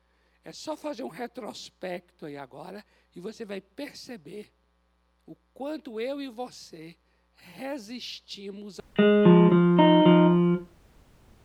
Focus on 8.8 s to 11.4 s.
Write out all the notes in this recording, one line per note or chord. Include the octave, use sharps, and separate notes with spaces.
G#3
F3
F3
D#4
F3